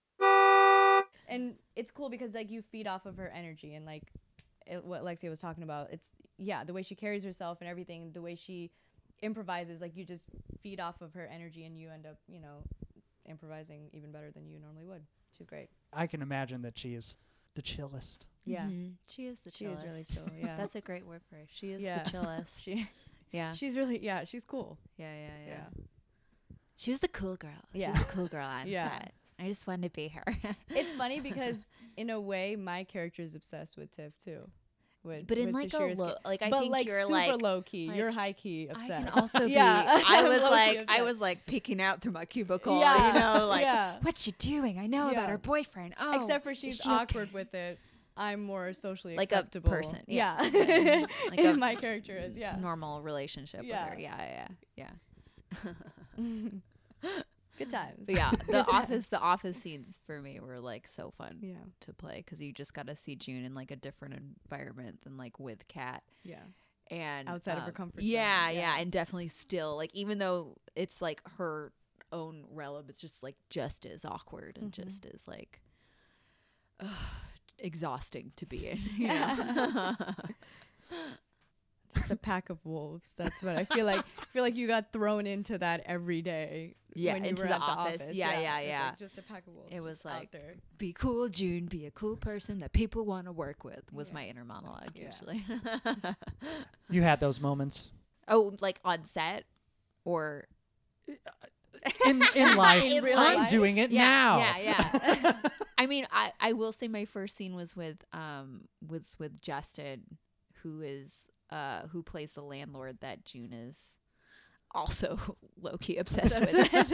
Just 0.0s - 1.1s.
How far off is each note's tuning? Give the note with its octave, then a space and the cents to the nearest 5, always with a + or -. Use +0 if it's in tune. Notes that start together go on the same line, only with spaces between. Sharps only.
G4 -10 B4 +0 D6 +40